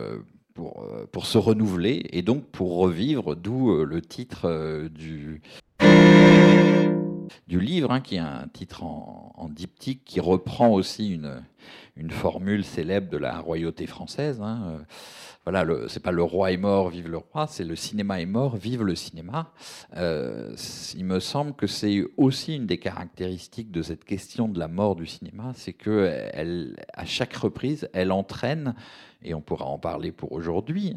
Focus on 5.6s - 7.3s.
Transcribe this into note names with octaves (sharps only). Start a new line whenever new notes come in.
E3 G3 D4 F4 A#4 C5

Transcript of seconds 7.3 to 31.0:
du, livre, hein, qui est un titre en, en diptyque qui reprend aussi une formule célèbre de la royauté française. Hein. Euh, voilà, c'est pas le roi est mort, vive le roi, c'est le cinéma est mort, vive le cinéma. Euh, il me semble que c'est aussi une des caractéristiques de cette question de la mort du cinéma, c'est que elle, à chaque reprise, elle entraîne et on pourra en parler pour aujourd'hui.